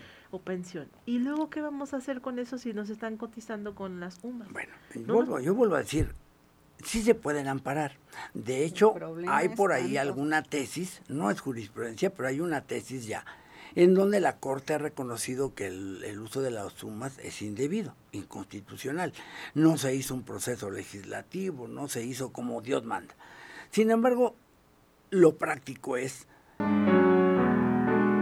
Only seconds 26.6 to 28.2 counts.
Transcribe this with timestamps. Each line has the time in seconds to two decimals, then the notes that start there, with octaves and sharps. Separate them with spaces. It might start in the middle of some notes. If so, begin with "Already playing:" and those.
Already playing: G#2 G#3 D4
26.87 F#3 C#4 F#4 C#5
27.36 E2 B2 G#3 B3
27.87 G#3 D4 F#4 A4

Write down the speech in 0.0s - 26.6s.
o pensión. ¿Y luego qué vamos a hacer con eso si nos están cotizando con las UMAS? Bueno, yo, vuelvo, a decir, sí se pueden amparar. De hecho, hay por ahí alguna tesis, no es jurisprudencia, pero hay una tesis ya, en donde la Corte ha reconocido que el, el, uso de las sumas es indebido, inconstitucional. No se hizo un proceso legislativo, no se hizo como Dios manda. Sin embargo, lo práctico es